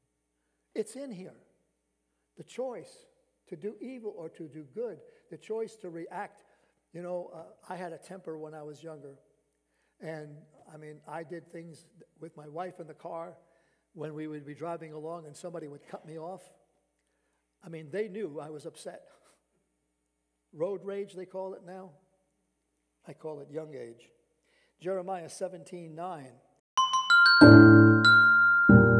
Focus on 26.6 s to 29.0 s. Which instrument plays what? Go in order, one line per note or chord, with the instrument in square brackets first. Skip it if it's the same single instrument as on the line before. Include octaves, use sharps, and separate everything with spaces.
[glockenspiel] C6
C6
F6
G6
[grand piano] A2 A3 D4 [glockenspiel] G6
[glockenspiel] F6
[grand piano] A#2 G3 A#3